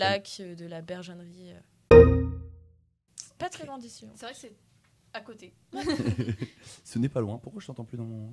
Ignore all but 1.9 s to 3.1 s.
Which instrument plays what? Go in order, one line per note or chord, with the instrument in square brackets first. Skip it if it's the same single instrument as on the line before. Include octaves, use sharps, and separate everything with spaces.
[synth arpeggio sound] A#1 E2 C4 A#4 D#6 A#6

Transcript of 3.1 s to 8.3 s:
Pas très loin d'ici. hein. C'est vrai que c'est à côté. Ce n'est pas loin. Pourquoi je t'entends plus dans mon.